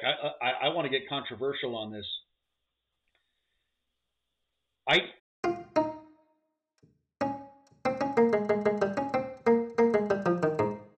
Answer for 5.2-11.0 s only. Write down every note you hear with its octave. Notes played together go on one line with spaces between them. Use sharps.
F4
D#4
C#4
C4
C#4
A#3
G#3
G#3
G#3
G3
C#4
C4
A#3
A#3
G#3
G3
F3
D#3
G#2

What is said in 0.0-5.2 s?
I I, I want to get controversial on this. I